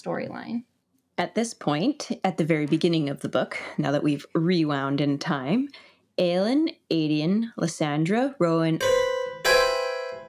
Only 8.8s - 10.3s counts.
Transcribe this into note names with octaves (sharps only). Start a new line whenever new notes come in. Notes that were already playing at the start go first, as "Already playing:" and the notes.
B4 C5
B4 C5 E5 G5 G#5 C6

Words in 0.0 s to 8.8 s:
storyline. At this point, at the very beginning of the book, now that we've rewound in time, Aelin, Aedion, Lysandra, Rowan,